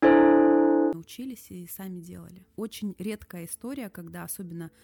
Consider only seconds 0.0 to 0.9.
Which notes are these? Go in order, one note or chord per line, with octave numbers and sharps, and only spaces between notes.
D4 E4 A4 C5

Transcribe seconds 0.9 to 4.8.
учились и сами делали. Очень редкая история, когда особенно